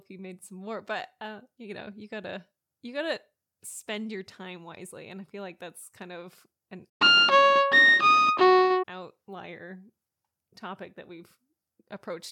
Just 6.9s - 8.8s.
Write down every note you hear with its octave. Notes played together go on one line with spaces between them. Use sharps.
F6
C#5
A#6
D#6
F#4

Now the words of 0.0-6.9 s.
if you made some more, but uh, you know, you gotta you gotta spend your time wisely, and I feel like that's kind of an